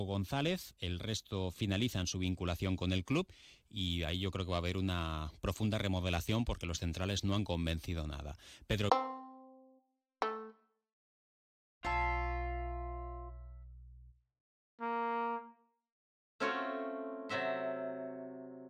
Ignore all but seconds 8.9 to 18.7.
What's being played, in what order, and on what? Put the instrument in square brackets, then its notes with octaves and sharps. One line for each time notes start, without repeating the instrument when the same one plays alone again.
[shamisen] C4
A3
[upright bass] B1 [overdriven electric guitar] F4 [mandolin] C#5 E5 A5
[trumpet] A#3
[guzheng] A3 C4 C#4 F4 F#4 C#5
C3 F#3 F#4 E5 C6